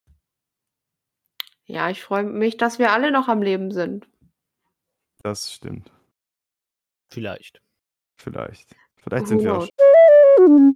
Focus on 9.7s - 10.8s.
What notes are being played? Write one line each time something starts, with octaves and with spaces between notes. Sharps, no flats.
C#5
E5
D5
C#5
F#4
D4
C#4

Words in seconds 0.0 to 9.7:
Ja, ich freue mich, dass wir alle noch am Leben sind. Das stimmt. Vielleicht. Vielleicht. Vielleicht Who sind wir auch knows?